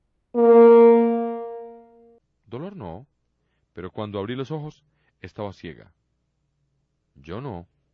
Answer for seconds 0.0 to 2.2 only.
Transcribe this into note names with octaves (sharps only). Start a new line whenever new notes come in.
A#3